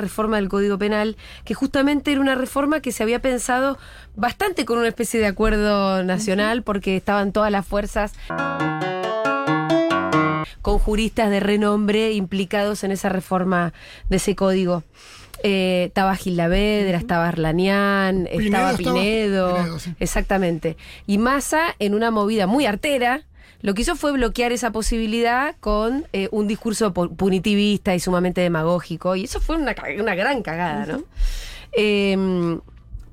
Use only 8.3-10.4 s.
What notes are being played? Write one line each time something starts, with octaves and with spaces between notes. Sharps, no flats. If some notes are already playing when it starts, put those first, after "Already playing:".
Already playing: E2
C#4
D#3
F#3
A3
C#4
D#3
E4
F#2
D#3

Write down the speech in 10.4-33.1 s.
con juristas de renombre implicados en esa reforma de ese código. Eh, estaba Gil Lavedra, estaba Arlanián, estaba. Pinedo, Pinedo, sí. exactamente. Y Massa, en una movida muy artera, lo que hizo fue bloquear esa posibilidad con eh, un discurso pu- punitivista y sumamente demagógico. Y eso fue una, una gran cagada, ¿no? Eh,